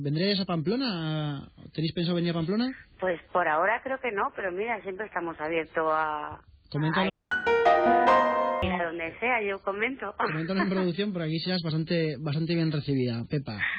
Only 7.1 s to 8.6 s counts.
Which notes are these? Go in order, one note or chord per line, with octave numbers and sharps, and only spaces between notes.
F#6
A#4
F4 D#5 F5 G5
B3
C5 D#5 A#5 C6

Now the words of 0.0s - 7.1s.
¿Vendréis a Pamplona? ¿Tenéis pensado venir a Pamplona? Pues por ahora creo que no, pero mira, siempre estamos abiertos a, Coméntalo.